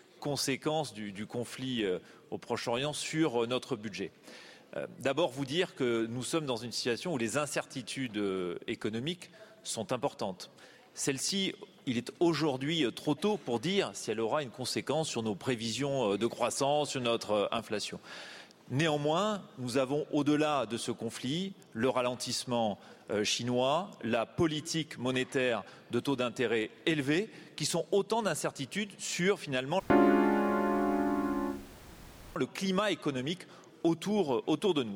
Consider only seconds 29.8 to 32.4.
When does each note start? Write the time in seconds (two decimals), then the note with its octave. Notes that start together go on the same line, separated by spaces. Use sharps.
29.90 G#3 C#4 D4 F4 F#4